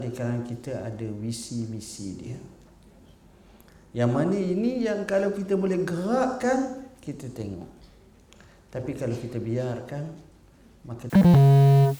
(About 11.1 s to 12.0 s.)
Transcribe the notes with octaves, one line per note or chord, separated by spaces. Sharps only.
G3
F3
C#3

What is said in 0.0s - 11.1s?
di kalangan kita ada visi misi dia. Yang mana ini yang kalau kita boleh gerakkan, kita tengok. Tapi kalau kita biarkan, maka